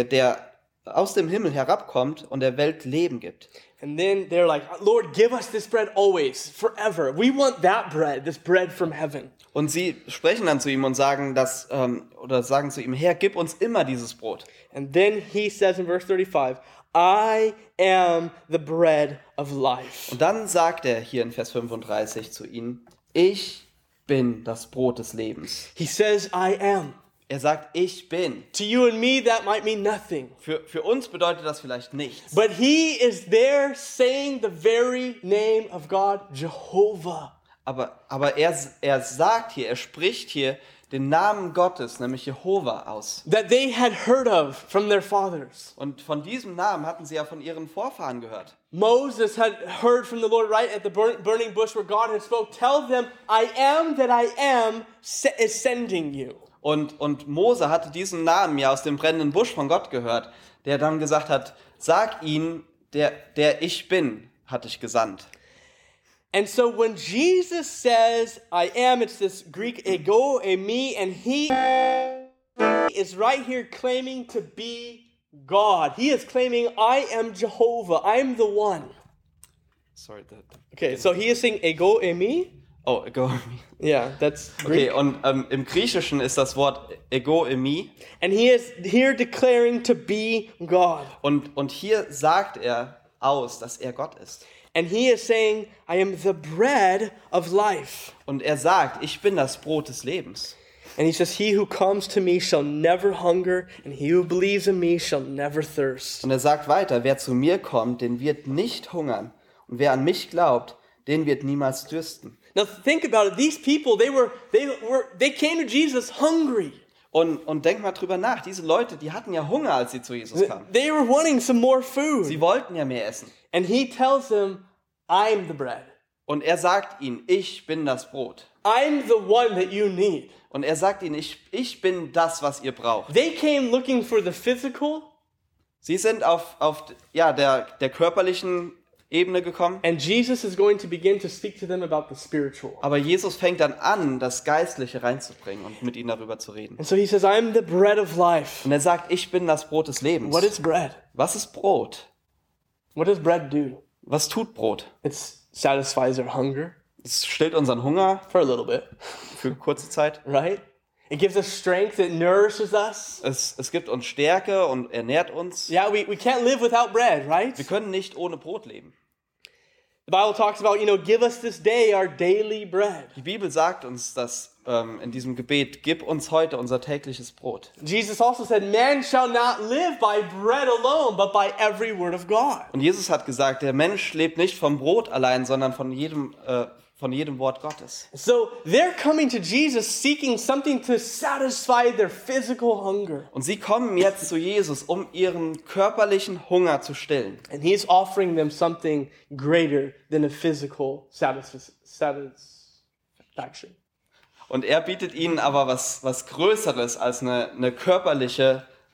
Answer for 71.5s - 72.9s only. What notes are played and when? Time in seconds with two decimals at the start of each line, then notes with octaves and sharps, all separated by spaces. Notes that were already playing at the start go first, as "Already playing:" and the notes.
Already playing: C4
72.58 A3 B3 E4 A4 D5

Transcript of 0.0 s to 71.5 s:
der aus dem Himmel herabkommt und der Welt Leben gibt. And then they're like, Lord, give us this bread always, forever. We want that bread, this bread from heaven. Und sie sprechen dann zu ihm und sagen das, ähm, oder sagen zu ihm, Herr, gib uns immer dieses Brot. And then he says in verse 35, I am the bread of life. Und dann sagt er hier in Vers 35 zu ihnen, ich bin das Brot des Lebens. He says, I am. Er sagt, ich bin. To you and me, that might mean nothing. Für, für uns bedeutet das vielleicht nichts. But he is there saying the very name of God, Jehovah. Aber, aber er, er sagt hier, er spricht hier den Namen Gottes, nämlich Jehova, aus. That they had heard of from their fathers. Und von diesem Namen hatten sie ja von ihren Vorfahren gehört. Moses had heard from the Lord right at the burn- burning bush where God had spoke, tell them, I am that I am is sending you. Und, und Mose hatte diesen Namen ja aus dem brennenden Busch von Gott gehört, der dann gesagt hat, sag ihnen, der, der ich bin, hat dich gesandt. And so when Jesus says, I am, it's this Greek ego, e me, and he